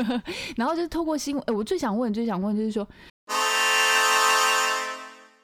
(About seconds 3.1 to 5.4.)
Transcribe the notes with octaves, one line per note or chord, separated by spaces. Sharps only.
A3 C4 D#4